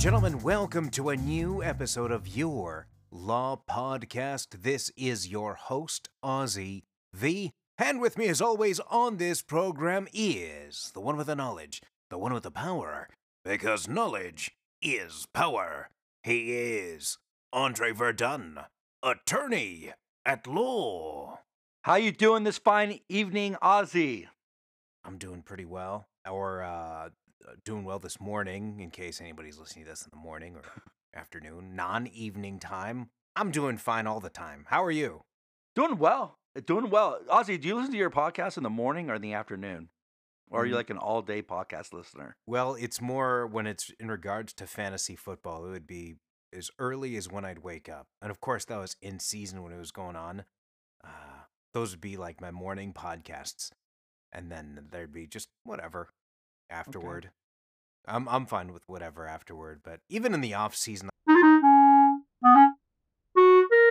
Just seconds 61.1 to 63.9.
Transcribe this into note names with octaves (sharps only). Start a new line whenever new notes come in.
D#4
F4
D#4
C#4
B3
C#4
F#4
A#4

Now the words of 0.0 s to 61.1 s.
gentlemen, welcome to a new episode of your Law Podcast. This is your host, Ozzy V. And with me, as always, on this program is the one with the knowledge, the one with the power, because knowledge is power. He is Andre Verdun, attorney at law. How you doing this fine evening, Ozzy? I'm doing pretty well, or uh, doing well this morning, in case anybody's listening to this in the morning or afternoon, non-evening time. I'm doing fine all the time. How are you? Doing well. Doing well. Ozzy, do you listen to your podcast in the morning or in the afternoon? Or are you Mm. like an all day podcast listener? Well, it's more when it's in regards to fantasy football. It would be as early as when I'd wake up, and of course that was in season when it was going on. Uh, those would be like my morning podcasts, and then there'd be just whatever afterward. I'm I'm fine with whatever afterward, but even in the off season,